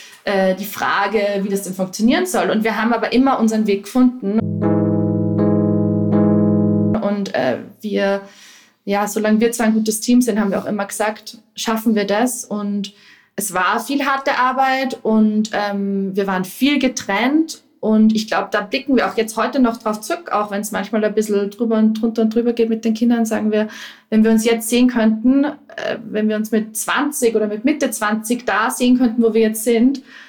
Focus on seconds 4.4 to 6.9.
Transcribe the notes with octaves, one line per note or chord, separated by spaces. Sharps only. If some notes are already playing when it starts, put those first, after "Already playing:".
Already playing: G#2 E3 G#3
G#2 E3 G#3
G#2 E3 G#3
G#2 E3 G#3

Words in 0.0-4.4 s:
äh, die Frage, wie das denn funktionieren soll. Und wir haben aber immer unseren Weg gefunden.